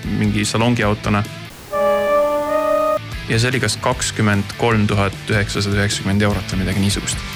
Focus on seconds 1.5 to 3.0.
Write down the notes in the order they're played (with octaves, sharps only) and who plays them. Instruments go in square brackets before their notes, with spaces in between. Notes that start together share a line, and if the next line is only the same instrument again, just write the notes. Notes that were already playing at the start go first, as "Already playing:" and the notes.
[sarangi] G#3 [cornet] D5
[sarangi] D4
[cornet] D#5